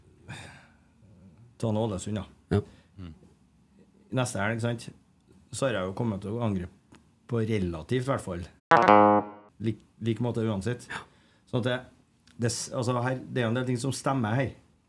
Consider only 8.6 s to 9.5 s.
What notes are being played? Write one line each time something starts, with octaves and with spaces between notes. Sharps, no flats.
E3
A#2
F#3
G#2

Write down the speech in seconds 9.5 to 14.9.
Lik, lik måte uansett. Sånn at det, det, altså her, det er jo en del ting som stemmer her.